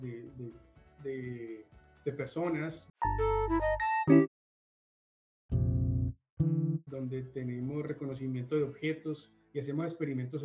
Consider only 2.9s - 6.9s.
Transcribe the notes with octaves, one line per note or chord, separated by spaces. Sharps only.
G1 A5 A#5
A4
E4
D#5
A5 A#6
D#3 C#4 E4 G4
A#1 F2 C3
D3 E3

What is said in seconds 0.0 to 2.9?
de, de, personas,